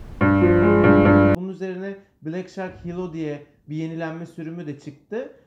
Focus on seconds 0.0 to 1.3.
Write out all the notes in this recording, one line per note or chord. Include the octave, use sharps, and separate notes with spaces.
G2
F3
G#3
G2
G2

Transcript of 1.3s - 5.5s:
Bunun üzerine Black Shark Hilo diye bir yenilenme sürümü de çıktı.